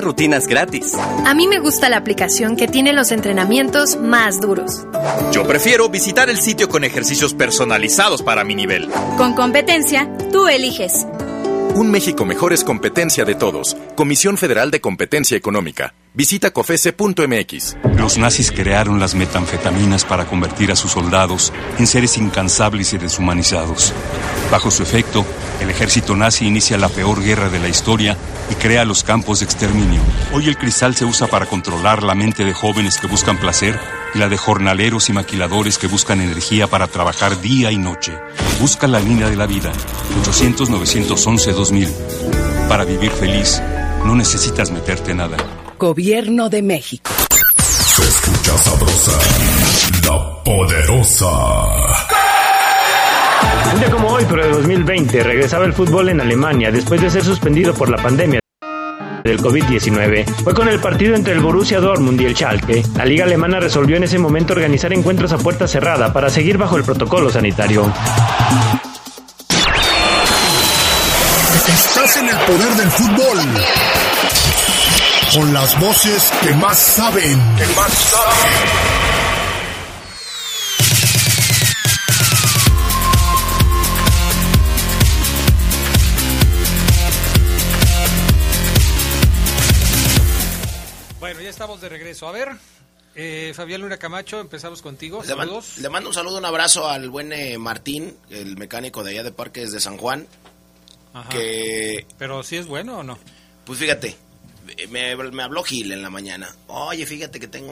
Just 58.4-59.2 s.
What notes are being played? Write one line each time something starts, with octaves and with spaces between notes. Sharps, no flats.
D#4 D#5 F5
D3 G3 G#3